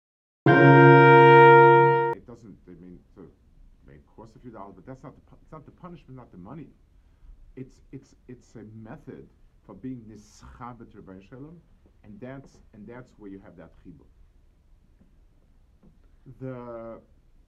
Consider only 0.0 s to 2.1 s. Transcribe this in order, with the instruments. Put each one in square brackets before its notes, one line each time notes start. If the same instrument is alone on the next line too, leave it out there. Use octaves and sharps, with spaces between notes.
[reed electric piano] C#3 F5 G6 [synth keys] F4 [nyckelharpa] A#4